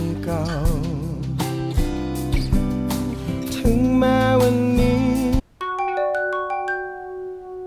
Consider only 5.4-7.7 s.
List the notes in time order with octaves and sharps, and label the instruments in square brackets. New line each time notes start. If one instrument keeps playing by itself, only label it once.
[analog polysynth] F#4 [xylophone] C#6
[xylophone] G5
[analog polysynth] F#4
[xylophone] D5
F#6
C#6
G5
G6